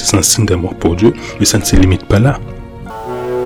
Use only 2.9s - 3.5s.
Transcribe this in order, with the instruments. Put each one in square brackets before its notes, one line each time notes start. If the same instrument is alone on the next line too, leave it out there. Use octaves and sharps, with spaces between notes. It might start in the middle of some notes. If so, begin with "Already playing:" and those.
Already playing: [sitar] A2
[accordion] B2